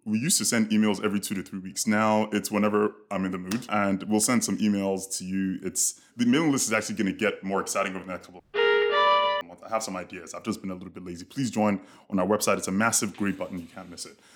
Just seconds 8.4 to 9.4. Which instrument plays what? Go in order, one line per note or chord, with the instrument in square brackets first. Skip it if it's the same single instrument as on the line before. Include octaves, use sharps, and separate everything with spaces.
[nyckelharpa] G#4 A#4
D5 B5